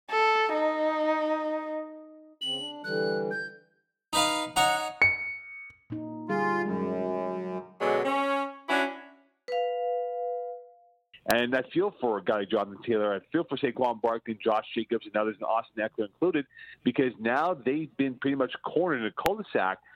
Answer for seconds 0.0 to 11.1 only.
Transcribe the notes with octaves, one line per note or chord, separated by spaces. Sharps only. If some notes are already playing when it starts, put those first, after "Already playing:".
A4
D#4
C#3 C4 F#7
D4
D3 E3 G3 F#6
G6
D#4 B4 F5
D#4 C#5 F#5 A#5
C#7
A#2 D#4
D3 G3 F4 G#4
F#2 F#3 G#3
B2 D3 F#3 G#3 C#4
C#4
C#4 D4 E4 F#4
B4 F5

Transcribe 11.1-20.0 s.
And I feel for a guy like Jonathan Taylor. I feel for Saquon Barkley Josh Jacobs and others, and Austin Ekeler included, because now they've been pretty much cornered in a cul-de-sac